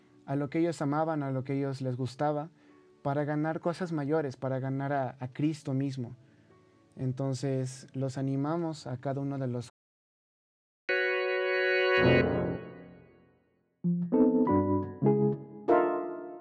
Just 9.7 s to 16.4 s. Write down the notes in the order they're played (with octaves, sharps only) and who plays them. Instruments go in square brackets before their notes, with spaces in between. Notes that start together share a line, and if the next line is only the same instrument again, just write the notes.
[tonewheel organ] F#4 B4 C#5
[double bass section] F1 A#1 F2
[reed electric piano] F3
B3 C4 D#4 A4
G2 D4 F#4 B5
C#3 G#3 E4 G#4
[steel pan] D4 D#4 F4 A4 A#4 E5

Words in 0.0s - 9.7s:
a lo que ellos amaban, a lo que ellos les gustaba, para ganar cosas mayores, para ganar a, Cristo mismo. Entonces los animamos a cada uno de los